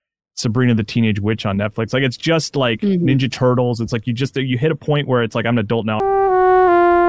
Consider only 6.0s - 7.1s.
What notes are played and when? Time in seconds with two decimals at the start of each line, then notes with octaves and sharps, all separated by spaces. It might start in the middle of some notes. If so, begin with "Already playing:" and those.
Already playing: G4
6.29 F#4
6.68 F4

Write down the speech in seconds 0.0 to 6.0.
Sabrina the Teenage Witch on Netflix. Like it's just like Mhm. Ninja Turtles. It's like you just you hit a point where it's like I'm an adult now.